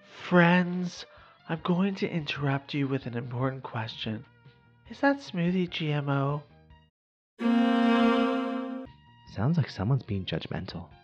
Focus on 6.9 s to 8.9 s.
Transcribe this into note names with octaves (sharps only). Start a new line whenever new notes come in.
A#3 C4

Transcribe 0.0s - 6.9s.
Friends, I'm going to interrupt you with an important question. Is that smoothie GMO?